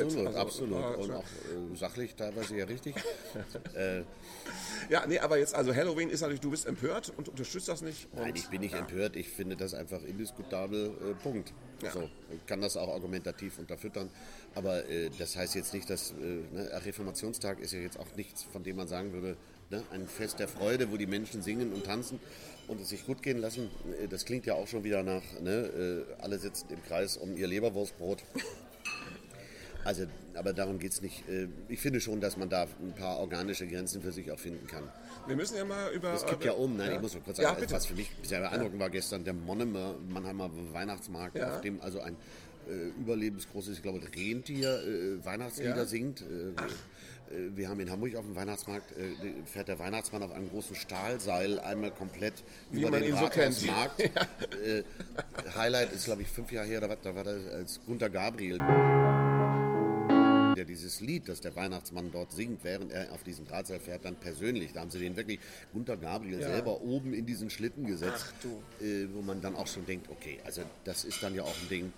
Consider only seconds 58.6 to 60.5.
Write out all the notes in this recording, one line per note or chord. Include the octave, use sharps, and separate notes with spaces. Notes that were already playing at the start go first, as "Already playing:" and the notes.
Already playing: C#2
C#3 G#4
G#3
G#3
A2
A2 C#4